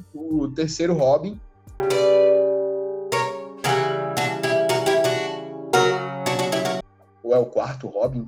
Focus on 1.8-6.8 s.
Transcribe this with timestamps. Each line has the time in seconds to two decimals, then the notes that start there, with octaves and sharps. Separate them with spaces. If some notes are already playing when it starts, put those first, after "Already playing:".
Already playing: C#3 G3
1.90 B4 D5
3.12 A#4 C#5
3.64 C#3 E3 G3 F#4 A#4
4.17 D4 F#4
4.43 E4 G4
4.69 F#4 A#4
4.86 E4 G4
5.04 D4 F#4
5.73 C#3 F#3 F#4 A#4
6.26 D4 F#4
6.39 D4 F#4
6.52 E4 G4
6.65 F#4 A#4